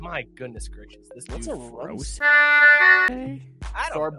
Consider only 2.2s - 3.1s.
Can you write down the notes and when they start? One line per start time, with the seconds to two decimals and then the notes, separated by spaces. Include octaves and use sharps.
2.22 D4
2.61 D4
2.80 F#4